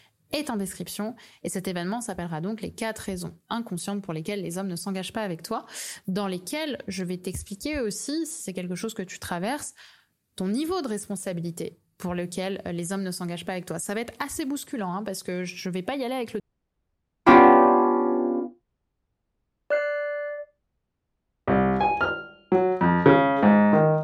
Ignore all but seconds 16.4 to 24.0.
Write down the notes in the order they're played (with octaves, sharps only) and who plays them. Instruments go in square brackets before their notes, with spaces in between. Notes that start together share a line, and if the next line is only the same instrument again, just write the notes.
[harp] B3 C#4 D4 F4 G4
[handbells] D5 F#6 C7
[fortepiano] C2
G#5
F6
F#3
F2
C#3
G#2
D#3